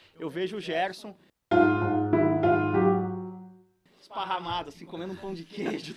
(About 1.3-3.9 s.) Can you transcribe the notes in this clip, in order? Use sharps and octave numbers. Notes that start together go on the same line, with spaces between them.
G#2 F4
G#2
D#3 E4
G#2 F4
F#3 G4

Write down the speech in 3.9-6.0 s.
esparramado, assim, comendo um pão de queijo.